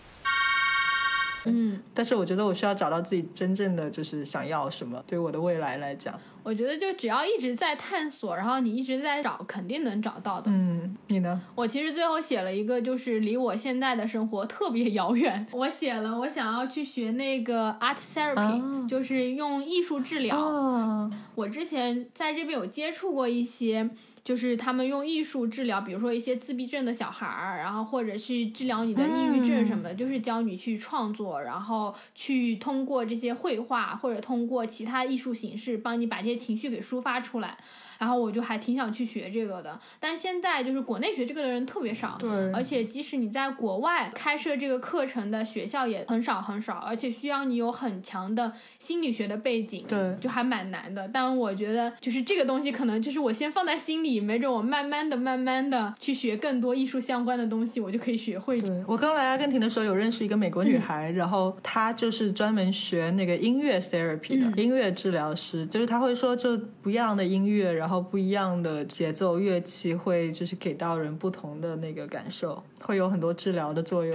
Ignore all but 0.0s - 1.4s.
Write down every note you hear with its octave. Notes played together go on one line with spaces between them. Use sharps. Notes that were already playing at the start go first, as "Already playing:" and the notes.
C#6 F6 G6 A#6 C#7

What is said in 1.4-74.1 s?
嗯，但是我觉得我需要找到自己真正的就是想要什么，对我的未来来讲。我觉得就只要一直在探索，然后你一直在找，肯定能找到的。嗯，你呢？我其实最后写了一个，就是离我现在的生活特别遥远。我写了，我想要去学那个 art therapy，、啊就是用艺术治疗。啊，我之前在这边有接触过一些，就是他们用艺术治疗，比如说一些自闭症的小孩儿，然后或者是治疗你的抑郁症什么的，就是教你去创作，然后去通过这些绘画或者通过其他艺术形式，帮你把这些情绪给抒发出来。然后我就还挺想去学这个的，但现在就是国内学这个的人特别少，对而且即使你在国外开设这个课程的学校也很少很少，而且需要你有很强的心理学的背景，对就还蛮难的。但我觉得就是这个东西，可能就是我先放在心里，没准我慢慢的、慢慢的去学更多艺术相关的东西，我就可以学会。对我刚来阿根廷的时候，有认识一个美国女孩，然后她就是专门学那个音乐 therapy 的、音乐治疗师，就是她会说，就不一样的音乐，然后然后不一样的节奏乐器，会就是给到人不同的那个感受，会有很多治疗的作用。